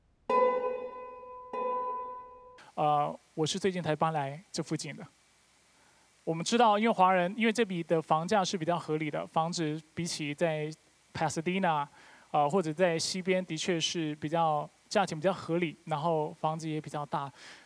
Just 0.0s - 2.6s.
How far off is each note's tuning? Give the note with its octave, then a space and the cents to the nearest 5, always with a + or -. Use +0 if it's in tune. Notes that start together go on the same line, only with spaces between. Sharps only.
B4 +25
B4 +20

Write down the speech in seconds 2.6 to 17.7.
呃，我是最近才搬来这附近的。我们知道，因为华人，因为这笔的房价是比较合理的，房子比起在 Pasadena。啊，或者在西边的确是比较价钱比较合理，然后房子也比较大，